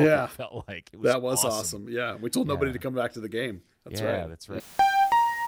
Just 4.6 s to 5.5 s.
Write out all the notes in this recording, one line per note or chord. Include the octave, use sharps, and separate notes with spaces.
G5
A#5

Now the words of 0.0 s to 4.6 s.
Yeah. it felt like it was that was awesome. Yeah, we told nobody to come back to the game. That's right. yeah, right. that's right.